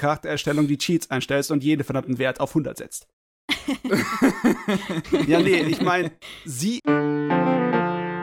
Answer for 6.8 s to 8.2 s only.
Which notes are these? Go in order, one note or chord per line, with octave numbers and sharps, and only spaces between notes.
D3 D4
F3 C4
C4
B3
F3 A#3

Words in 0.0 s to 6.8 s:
Charaktererstellung die Cheats einstellst und jeden verdammten Wert auf 100 setzt. ja, nee, ich meine, sie